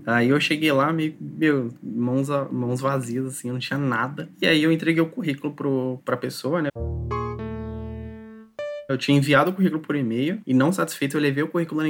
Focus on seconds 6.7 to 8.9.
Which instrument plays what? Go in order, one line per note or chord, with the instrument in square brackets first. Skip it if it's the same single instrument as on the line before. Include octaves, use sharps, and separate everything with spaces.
[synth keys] D#2 A#2
[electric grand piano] G#4 C6 C#6
A3
D5